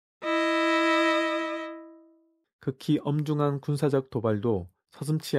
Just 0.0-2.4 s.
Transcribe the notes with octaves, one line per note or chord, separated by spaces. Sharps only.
E4 D#5